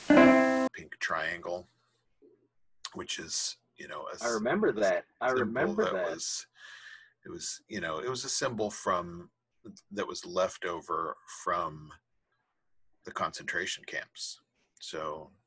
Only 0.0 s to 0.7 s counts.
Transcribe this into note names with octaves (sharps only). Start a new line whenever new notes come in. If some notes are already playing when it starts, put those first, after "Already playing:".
D4
C4 E4